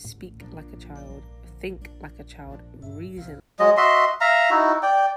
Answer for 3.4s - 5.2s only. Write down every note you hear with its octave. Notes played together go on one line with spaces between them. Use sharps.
F#3 G#3 D#5
F#4 D#5 E5 C6
E5 F5 A#5
D#4 E4 F#4
D5 G5